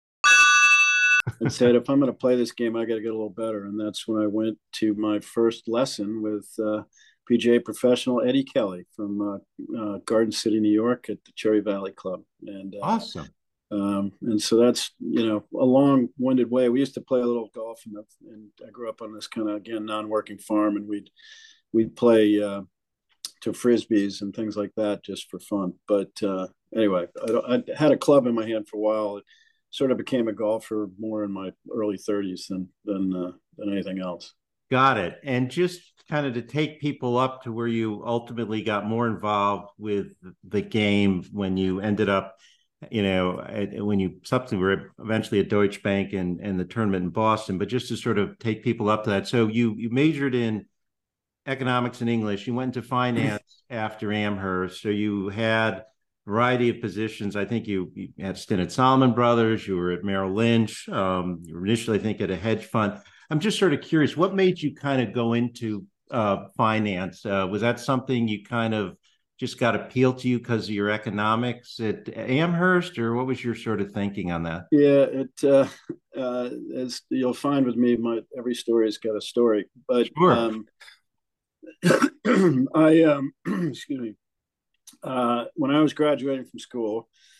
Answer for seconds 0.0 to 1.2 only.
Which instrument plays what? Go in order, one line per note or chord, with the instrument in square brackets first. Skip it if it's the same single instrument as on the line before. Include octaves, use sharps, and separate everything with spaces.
[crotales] D6 F#6 G#6 E7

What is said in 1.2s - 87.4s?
and said, if I'm going to play this game, I got to get a little better. And that's when I went to my first lesson with uh, PGA professional Eddie Kelly from uh, uh, Garden City, New York, at the Cherry Valley Club. And uh, awesome. Um, and so that's you know a long-winded way. We used to play a little golf, and, and I grew up on this kind of again non-working farm, and we'd we'd play uh, to frisbees and things like that just for fun. But uh, anyway, I, I, had a club in my hand for a while. It sort of became a golfer more in my early 30s than than uh, than anything else. Got it. And just kind of to take people up to where you ultimately got more involved with the game when you ended up, you know, when you subsequently were eventually at Deutsche Bank and, and the tournament in Boston, but just to sort of take people up to that. So you you majored in economics and English. You went into finance after Amherst. So you had a variety of positions. I think you, you had a stint at Salomon Brothers. You were at Merrill Lynch. Um, you were initially, I think, at a hedge fund. I'm just sort of curious, what made you kind of go into uh, finance? Uh, was that something you kind of just got appealed to you because of your economics at Amherst, or what was your sort of thinking on that? Yeah, it uh, uh as you'll find with me, my every story's got a story. But sure. um, I um, excuse me. Uh, when I was graduating from school,